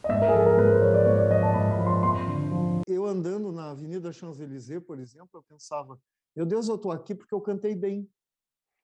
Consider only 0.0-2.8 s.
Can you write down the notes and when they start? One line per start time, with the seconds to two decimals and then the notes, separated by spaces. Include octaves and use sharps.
0.04 D#5
0.09 G#2 E5
0.22 A#4
0.28 G#4
0.33 F3 A4
0.46 A#4
0.57 G#2 B4
0.69 C5
0.81 F3 C#5
0.94 D5
1.06 G#2 C#5
1.19 D5
1.30 F3 D#5
1.43 A5
1.54 G#2 B5
1.71 B5
1.79 F3
1.86 C6
2.03 F2 C6
2.27 D3
2.52 F3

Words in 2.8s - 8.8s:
eu andando na Avenida Champs-Élysées, por exemplo, eu pensava, meu Deus, eu estou aqui porque eu cantei bem.